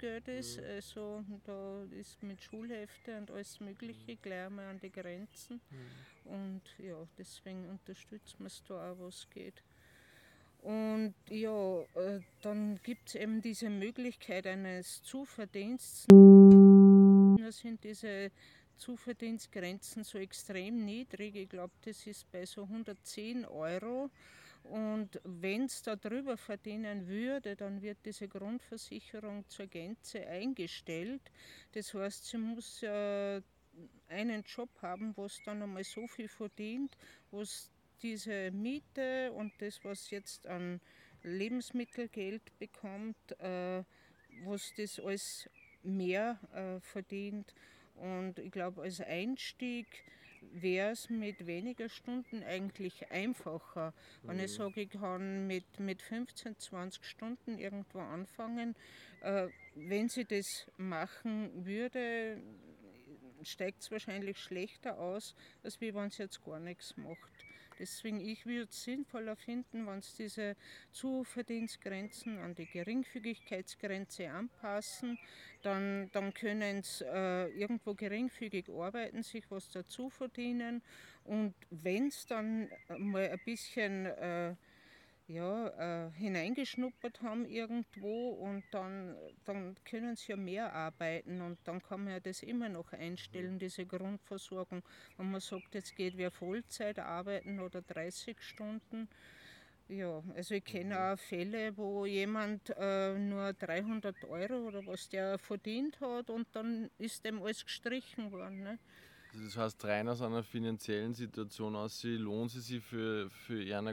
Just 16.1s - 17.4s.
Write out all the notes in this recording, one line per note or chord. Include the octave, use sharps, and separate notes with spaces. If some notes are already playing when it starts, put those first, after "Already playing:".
Already playing: G3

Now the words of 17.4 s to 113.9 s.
Das sind diese Zuverdienstgrenzen so extrem niedrig. Ich glaube, das ist bei so 110 Euro. Und wenn es da drüber verdienen würde, dann wird diese Grundversicherung zur Gänze eingestellt. Das heißt, sie muss äh, einen Job haben, wo es dann einmal so viel verdient, wo es diese Miete und das, was jetzt an Lebensmittelgeld bekommt, äh, was das alles mehr äh, verdient und ich glaube, als Einstieg wäre es mit weniger Stunden eigentlich einfacher. Wenn ich mhm. sage, ich kann mit, mit 15, 20 Stunden irgendwo anfangen, äh, wenn sie das machen würde, steigt es wahrscheinlich schlechter aus, als wenn es jetzt gar nichts macht. Deswegen, ich würde es sinnvoller finden, wenn es diese Zuverdienstgrenzen an die Geringfügigkeitsgrenze anpassen, dann, dann können sie äh, irgendwo geringfügig arbeiten, sich was dazu verdienen und wenn es dann mal ein bisschen äh, ja, äh, hineingeschnuppert haben irgendwo und dann, dann können sie ja mehr arbeiten und dann kann man ja das immer noch einstellen, diese Grundversorgung. Wenn man sagt, jetzt geht wer Vollzeit arbeiten oder 30 Stunden. Ja, also ich kenne mhm. auch Fälle, wo jemand äh, nur 300 Euro oder was der verdient hat und dann ist dem alles gestrichen worden. Ne? Das heißt, rein aus einer finanziellen Situation aus, sie lohnt es sich für, für Erna